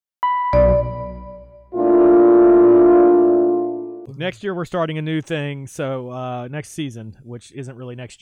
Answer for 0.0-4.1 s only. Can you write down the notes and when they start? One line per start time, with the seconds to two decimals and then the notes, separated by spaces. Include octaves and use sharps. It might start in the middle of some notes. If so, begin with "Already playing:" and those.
0.23 B5
0.53 B1 D5
1.75 A#2 A3 D4 E4 F4